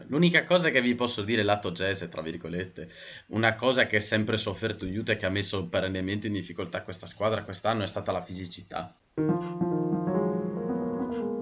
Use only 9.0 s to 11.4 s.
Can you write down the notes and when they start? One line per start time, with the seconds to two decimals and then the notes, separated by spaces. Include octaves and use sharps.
9.18 D#3
9.29 F3
9.61 F3
9.71 D#3
9.93 F3
10.07 F#3
10.14 G#3
10.57 A#3
10.69 B3
10.82 A#3
11.00 B3
11.10 A#3
11.20 G#3